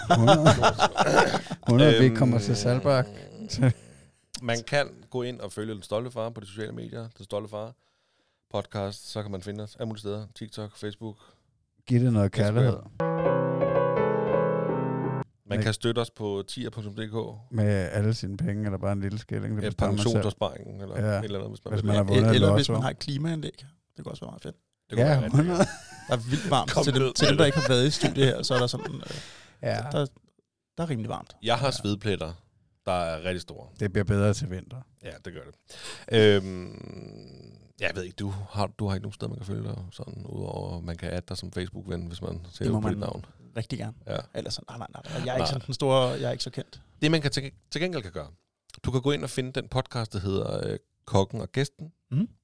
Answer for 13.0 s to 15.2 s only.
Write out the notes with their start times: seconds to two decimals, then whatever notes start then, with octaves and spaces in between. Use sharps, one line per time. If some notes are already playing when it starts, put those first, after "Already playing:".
Already playing: E3 B4 C#5
13.18 C5
13.25 C3 B4 C#5
13.61 C3 C#5
13.68 C5
13.75 B4 C#5
13.96 G#3 A4 B4
14.27 C5
14.32 E3 B4 C#5
14.69 C3
15.04 C3